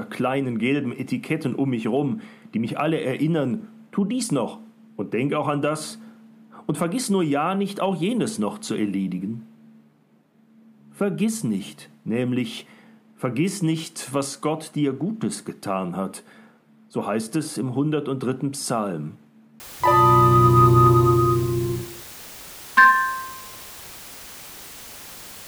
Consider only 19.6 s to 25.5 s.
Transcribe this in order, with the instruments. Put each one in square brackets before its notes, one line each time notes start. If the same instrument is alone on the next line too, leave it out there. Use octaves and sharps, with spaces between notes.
[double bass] F#1 B1 [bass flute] F4 [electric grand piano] D5 A5 B5 [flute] D#6
[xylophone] C6 G6 A6